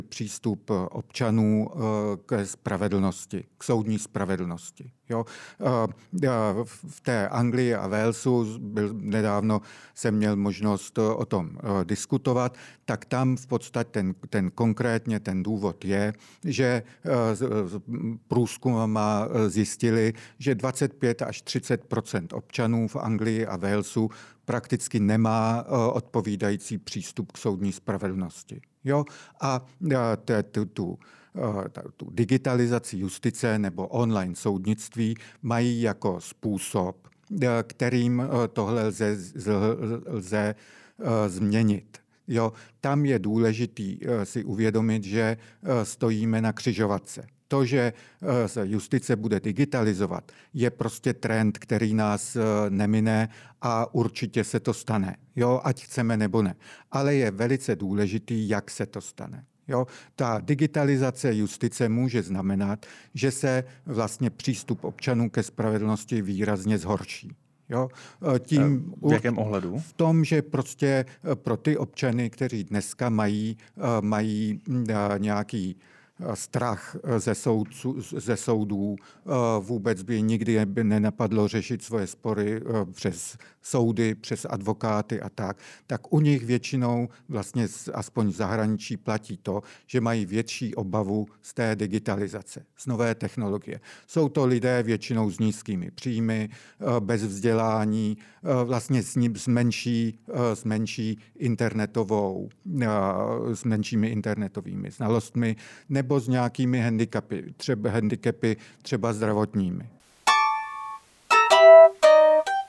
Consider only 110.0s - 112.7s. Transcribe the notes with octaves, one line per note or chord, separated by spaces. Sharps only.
A5 C#6 D6
A4 A#5 E6
G4 E5 B5
D#4 D5 D#5
G5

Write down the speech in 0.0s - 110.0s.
přístup eh, občanů k spravedlnosti, k soudní spravedlnosti. Jo. V té Anglii a Walesu byl, nedávno jsem měl možnost o tom diskutovat, tak tam v podstatě ten, ten konkrétně ten důvod je, že průzkumama zjistili, že 25 až 30% občanů v Anglii a Walesu prakticky nemá odpovídající přístup k soudní spravedlnosti. Jo? A tu, tu tu digitalizaci justice nebo online soudnictví mají jako způsob, kterým tohle lze, lze změnit. Jo, tam je důležitý si uvědomit, že stojíme na křižovatce. To, že se justice bude digitalizovat, je prostě trend, který nás nemine a určitě se to stane. Jo, ať chceme nebo ne. Ale je velice důležitý, jak se to stane. Jo? Ta digitalizace justice může znamenat, že se vlastně přístup občanů ke spravedlnosti výrazně zhorší. Jo? E, tím, v jakém ohledu? V tom, že prostě pro ty občany, kteří dneska mají, mají nějaký strach ze, soudců, ze soudů. Vůbec by nikdy nenapadlo řešit svoje spory přes soudy, přes advokáty a tak. Tak u nich většinou vlastně aspoň v zahraničí platí to, že mají větší obavu z té digitalizace, z nové technologie. Jsou to lidé většinou s nízkými příjmy, bez vzdělání, vlastně s, ním, s, menší, s menší internetovou, s menšími internetovými znalostmi, nebo nebo s nějakými handicapy, třeba, handicapy třeba zdravotními.